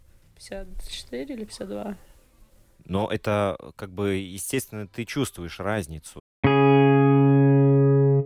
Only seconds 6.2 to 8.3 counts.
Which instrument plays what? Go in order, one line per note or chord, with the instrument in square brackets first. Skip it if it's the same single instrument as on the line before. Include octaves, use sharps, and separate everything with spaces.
[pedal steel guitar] C#3 G#4